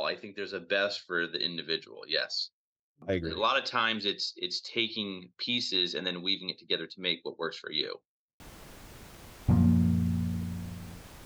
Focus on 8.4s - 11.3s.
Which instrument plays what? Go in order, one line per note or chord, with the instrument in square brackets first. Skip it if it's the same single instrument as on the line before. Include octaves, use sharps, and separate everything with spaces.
[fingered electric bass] F#2 A#2 F3 A#3